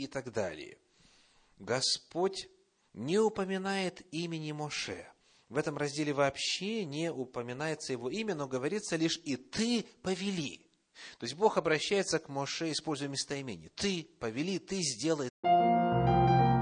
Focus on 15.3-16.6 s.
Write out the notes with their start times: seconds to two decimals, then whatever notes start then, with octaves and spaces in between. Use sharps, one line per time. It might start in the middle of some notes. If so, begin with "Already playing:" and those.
15.44 F3 F5
15.60 A#3
15.75 F3
15.91 C2
16.07 F3 G5
16.23 C2 G5
16.39 A#3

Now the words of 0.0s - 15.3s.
и так далее. Господь не упоминает имени Моше. В этом разделе вообще не упоминается его имя, но говорится лишь «и ты повели». То есть Бог обращается к Моше, используя местоимение. Ты повели, ты сделай,